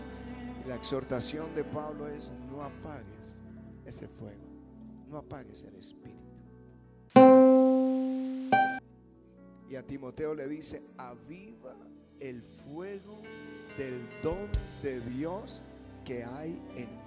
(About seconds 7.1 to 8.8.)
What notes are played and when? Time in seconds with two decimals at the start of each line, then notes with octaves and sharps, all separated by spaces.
7.16 C4
8.52 G5